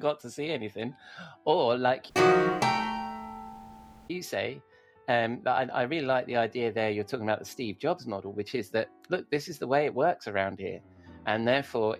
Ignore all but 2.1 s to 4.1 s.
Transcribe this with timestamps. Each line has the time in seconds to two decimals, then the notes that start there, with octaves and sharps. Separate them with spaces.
2.16 D#3 F3 F#3 F#4
2.62 A3 G5 A#5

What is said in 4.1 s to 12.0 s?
you say um, I, I really like the idea there. You're talking about the steve jobs model which is that look this is the way it works around here and therefore,